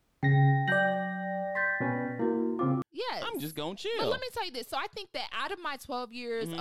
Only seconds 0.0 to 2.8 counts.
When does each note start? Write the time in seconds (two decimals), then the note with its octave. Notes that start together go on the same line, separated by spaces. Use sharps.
0.23 C#3 G5 A#6
0.68 F#3 D5 G5 G6 A#6 F#7
1.55 C6 G6 A6 B6
1.80 B2 C#4 B4
2.19 A#3 E4 F#4
2.59 C#3 C4 F4 D6